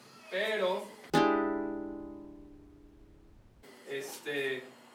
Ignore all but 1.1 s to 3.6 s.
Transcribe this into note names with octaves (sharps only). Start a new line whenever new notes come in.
G#3 D4 E4 G4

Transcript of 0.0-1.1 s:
pero